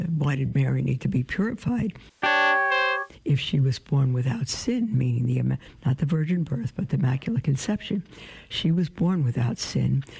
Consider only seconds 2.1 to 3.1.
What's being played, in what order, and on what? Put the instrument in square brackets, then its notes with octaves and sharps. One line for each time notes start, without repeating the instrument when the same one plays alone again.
[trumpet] D4 [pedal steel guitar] G4 C#5
[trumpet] C5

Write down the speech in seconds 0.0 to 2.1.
why did Mary need to be purified